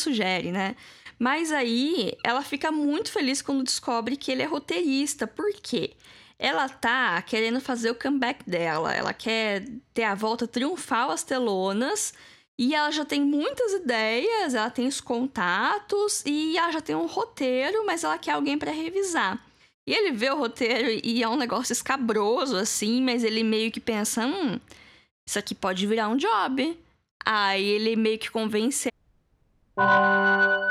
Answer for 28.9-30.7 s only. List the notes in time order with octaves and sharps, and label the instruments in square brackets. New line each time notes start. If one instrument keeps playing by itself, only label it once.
[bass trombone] G3 [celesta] F#5 B5 C6 [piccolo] F#6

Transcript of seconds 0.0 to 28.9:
sugere, né? Mas aí ela fica muito feliz quando descobre que ele é roteirista. Por quê? Ela tá querendo fazer o comeback dela. Ela quer ter a volta triunfal às telonas e ela já tem muitas ideias, ela tem os contatos e ela já tem um roteiro, mas ela quer alguém para revisar. E ele vê o roteiro e é um negócio escabroso, assim, mas ele meio que pensa: hum, isso aqui pode virar um job. Aí ele meio que convence